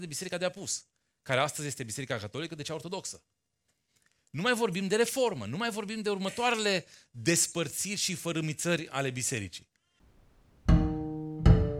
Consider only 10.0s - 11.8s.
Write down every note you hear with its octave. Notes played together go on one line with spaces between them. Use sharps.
D#3
D3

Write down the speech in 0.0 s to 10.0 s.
de biserica de apus, care astăzi este biserica catolică de cea ortodoxă. Nu mai vorbim de reformă, nu mai vorbim de următoarele despărțiri și fărâmițări ale bisericii.